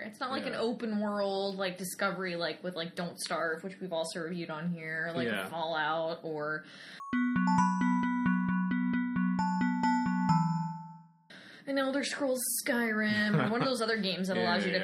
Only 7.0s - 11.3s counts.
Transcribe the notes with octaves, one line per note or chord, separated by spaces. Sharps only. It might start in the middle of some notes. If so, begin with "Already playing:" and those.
Already playing: C#6
B3
F#3
A5
F#3 B5
B3
B3
F#3
F#3
B3
B3
F#3
F#3 A5
B3
B3 A5
F#3
E3 A5